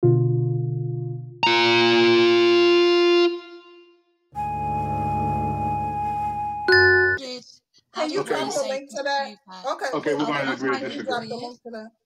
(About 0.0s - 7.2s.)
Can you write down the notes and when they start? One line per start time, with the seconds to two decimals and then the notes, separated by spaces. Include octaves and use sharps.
0.03 B2 D3 F4
1.43 F4 A#5
4.36 D2 G#2 G#5
6.68 F#2 F#4 F#6 A6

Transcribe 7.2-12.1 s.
did, how Can you did Okay. drop the link to that? Okay, Okay, we're going to agree to find disagree.